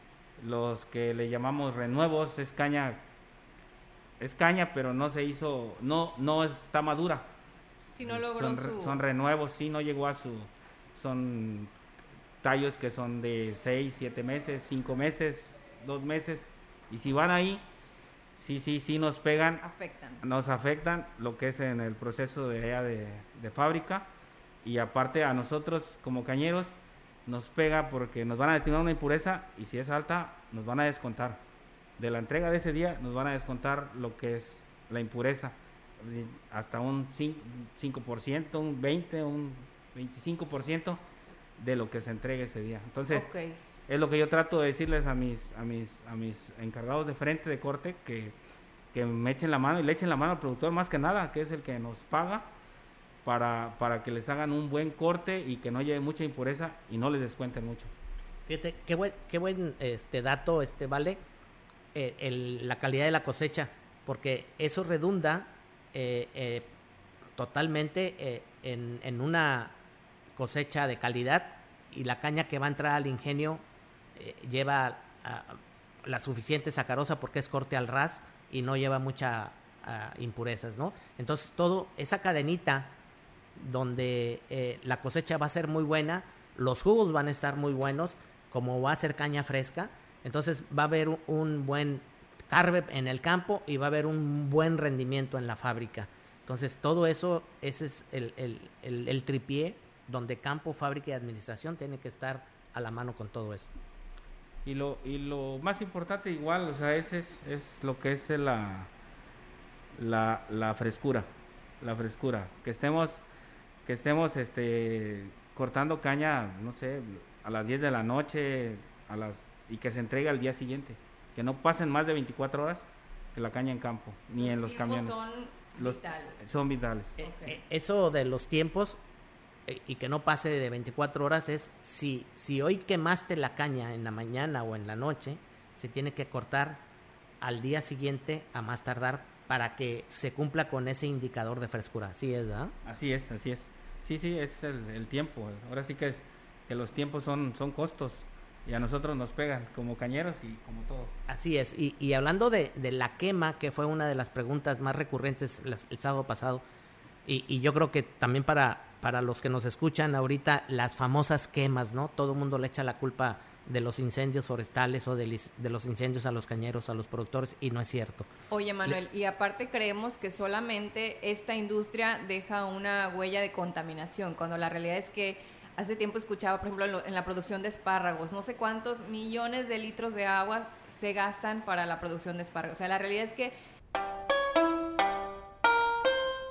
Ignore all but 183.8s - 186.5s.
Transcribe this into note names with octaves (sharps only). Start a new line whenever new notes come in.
G3
C#5
E4
G3
A#4
C5